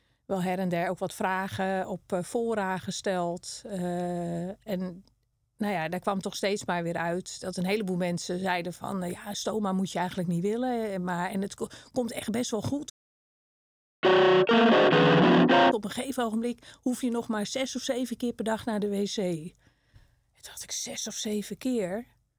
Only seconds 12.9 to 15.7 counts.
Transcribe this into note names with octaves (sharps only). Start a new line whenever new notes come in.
F#4 C#5 D5
A3 A#3 A#4
D4 F#4 G#4 C5 D#5
D3 D#3 F3 C#4 G#4 B4
F3 F#3 B3 D4 E4 F#4
C4 F4 C5 C#5 F5 A#5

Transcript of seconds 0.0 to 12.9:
Wel her en der ook wat vragen op fora gesteld. en nou ja, daar kwam toch steeds maar weer uit dat een heleboel mensen zeiden van uh, ja, stoma moet je eigenlijk niet willen. Maar, en het komt echt best wel goed.